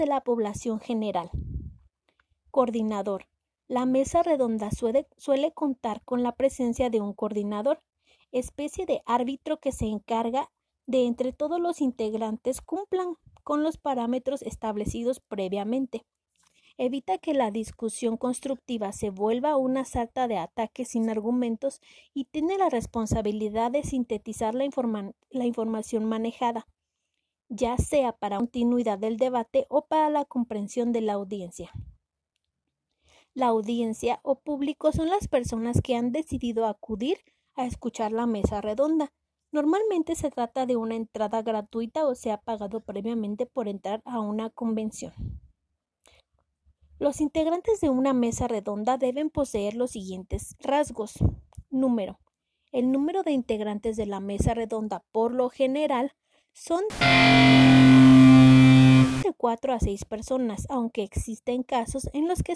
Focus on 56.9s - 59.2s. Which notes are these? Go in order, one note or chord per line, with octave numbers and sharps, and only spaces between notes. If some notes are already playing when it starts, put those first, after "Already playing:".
C3 F5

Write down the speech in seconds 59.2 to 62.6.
de 4 a 6 personas, aunque existen casos en los que